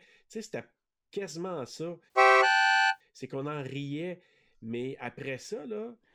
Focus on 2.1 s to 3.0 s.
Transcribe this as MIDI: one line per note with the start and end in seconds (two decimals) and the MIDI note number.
2.17 2.41 67
2.17 2.41 72
2.17 2.41 76
2.17 2.41 79
2.17 2.41 85
2.42 2.90 79
2.42 2.90 81
2.42 2.90 90